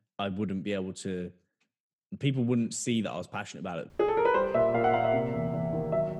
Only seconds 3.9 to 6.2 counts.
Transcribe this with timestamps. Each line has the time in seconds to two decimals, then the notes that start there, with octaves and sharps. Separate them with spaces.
3.99 G#4
4.08 A4
4.17 A#4
4.25 B4
4.34 G3 C5
4.54 A#2 E5
4.74 A#2 F5
4.84 F#5
4.93 A#3 F5
5.04 E5
5.13 C3
5.33 E2
5.53 E2
5.73 D#3
5.92 F#3 E5